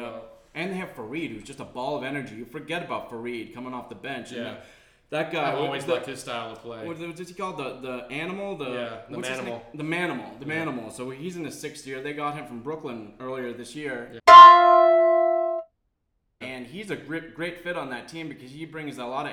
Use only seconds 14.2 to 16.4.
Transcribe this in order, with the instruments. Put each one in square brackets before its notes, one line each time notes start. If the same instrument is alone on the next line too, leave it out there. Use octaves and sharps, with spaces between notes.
[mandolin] F4 E5 F5 C6